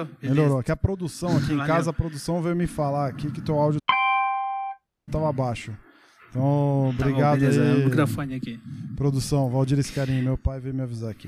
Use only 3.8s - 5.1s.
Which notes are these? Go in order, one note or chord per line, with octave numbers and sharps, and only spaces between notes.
G5 C6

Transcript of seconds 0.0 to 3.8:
Beleza. Melhorou. Que a produção aqui em casa, a produção veio me falar aqui que teu áudio